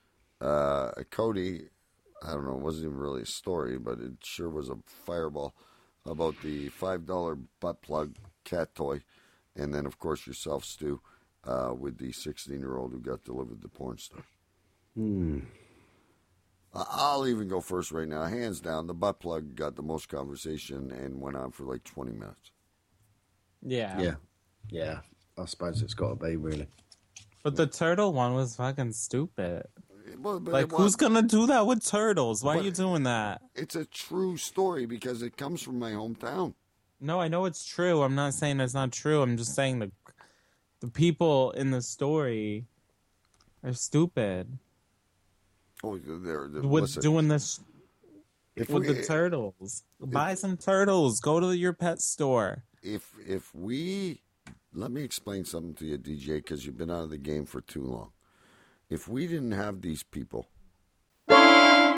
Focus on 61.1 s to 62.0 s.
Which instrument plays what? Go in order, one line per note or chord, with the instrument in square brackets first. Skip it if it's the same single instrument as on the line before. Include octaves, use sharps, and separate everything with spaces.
[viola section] C#4 E4 C6 [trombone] D4 [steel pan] A4 C#5 [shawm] F5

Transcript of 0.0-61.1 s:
Uh, Cody, I don't know, it wasn't even really a story, but it sure was a fireball about the $5 butt plug cat toy. And then, of course, yourself, Stu, uh, with the 16 year old who got delivered the porn star. Hmm. I- I'll even go first right now. Hands down, the butt plug got the most conversation and went on for like 20 minutes. Yeah. Yeah. Yeah. I suppose it's got to be, really. But the turtle one was fucking stupid. Well, but like, who's gonna do that with turtles? Why are you doing that? It's a true story because it comes from my hometown. No, I know it's true. I'm not saying it's not true. I'm just saying the the people in the story are stupid Oh, they're, they're with listen, doing this If with we- the turtles. Buy some turtles. Go to your pet store. if if we let me explain something to you, DJ, because you've been out of the game for too long. If we didn't have these people,